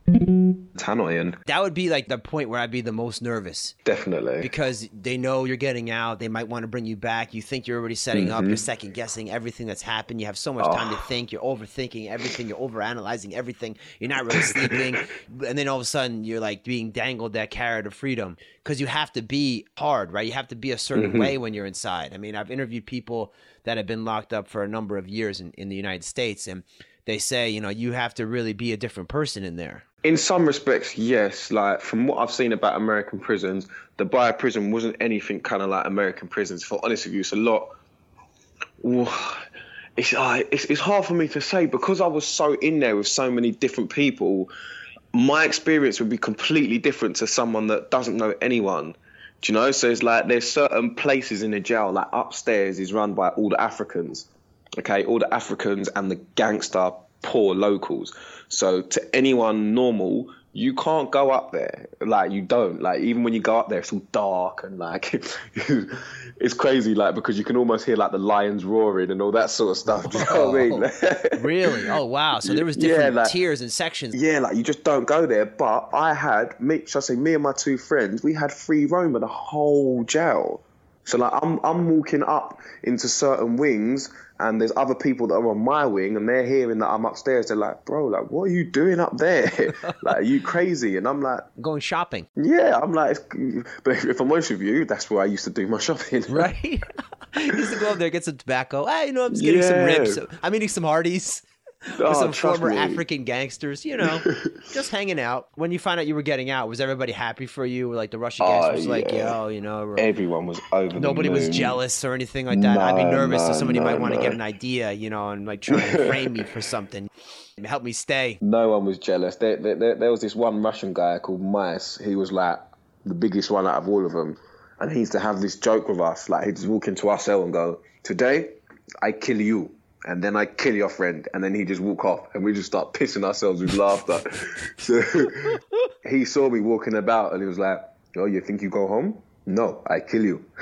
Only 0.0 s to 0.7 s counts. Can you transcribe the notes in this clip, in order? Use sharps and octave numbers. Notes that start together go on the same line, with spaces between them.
F3
A#3
F3
F#3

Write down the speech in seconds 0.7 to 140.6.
tannoy, and that would be like the point where I'd be the most nervous. Definitely, because they know you're getting out. They might want to bring you back. You think you're already setting mm-hmm. up. You're second guessing everything that's happened. You have so much oh. time to think. You're overthinking everything. You're overanalyzing everything. You're not really sleeping, and then all of a sudden you're like being dangled that carrot of freedom because you have to be hard, right? You have to be a certain mm-hmm. way when you're inside. I mean, I've interviewed people that have been locked up for a number of years in, in the United States, and they say, you know, you have to really be a different person in there. In some respects, yes. Like from what I've seen about American prisons, the Dubai prison wasn't anything kind of like American prisons. For honest with you, it's a lot. It's, uh, it's it's hard for me to say because I was so in there with so many different people. My experience would be completely different to someone that doesn't know anyone. Do you know? So it's like there's certain places in the jail, like upstairs is run by all the Africans okay, all the Africans and the gangster poor locals. So to anyone normal, you can't go up there. Like you don't. Like even when you go up there, it's all dark and like it's crazy. Like because you can almost hear like the lions roaring and all that sort of stuff. Do you know what I mean? really? Oh wow! So there was different Yeah, like- tiers and sections. Yeah, like you just don't go there. But I had me, should I say, me and my two friends, we had free roam of the whole jail. So like I'm I'm walking up into certain wings, and there's other people that are on my wing, and they're hearing that I'm upstairs. They're like, "Bro, like, what are you doing up there? like, are you crazy?" And I'm like, Going shopping, "Yeah." I'm like, "But if I'm honest with you, that's where I used to do my shopping." right? Used to go up there, get some tobacco. Ah, you know, I'm just getting some ribs. I'm eating some Hardee's. Oh, some former me. African gangsters, you know, just hanging out. When you find out you were getting out, was everybody happy for you? Like the Russian Oh, gangsters, like, yo, you know, Everyone was over. the nobody was jealous or anything like that. I'd be No, nervous no, somebody might want to no. get an idea, you know, and like try and frame me for something. Help me stay. No one was jealous. There, there, there, there was this one Russian guy called Mice. He was like the biggest one out of all of them. And he used to have this joke with us. Like he'd just walk into our cell and go, Today, I kill you. And then I kill your friend. And then he'd just walk off. And we just start pissing ourselves with laughter. so he saw me walking about and he was like, Oh, you think you go home? No, I kill you.